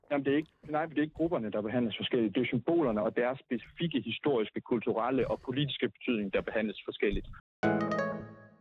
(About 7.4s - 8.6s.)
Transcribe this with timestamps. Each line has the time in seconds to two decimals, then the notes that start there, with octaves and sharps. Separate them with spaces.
7.63 A2 E3 G#3 F#5
7.81 D#5
7.91 D#5
7.99 C#5